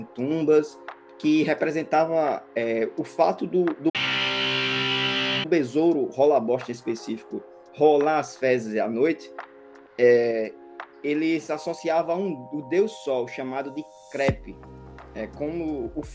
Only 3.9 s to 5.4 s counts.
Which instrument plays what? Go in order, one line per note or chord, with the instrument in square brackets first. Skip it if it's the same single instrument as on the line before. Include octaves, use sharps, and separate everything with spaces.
[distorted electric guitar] C3 G3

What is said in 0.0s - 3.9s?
tumbas, que representava é, o fato do, do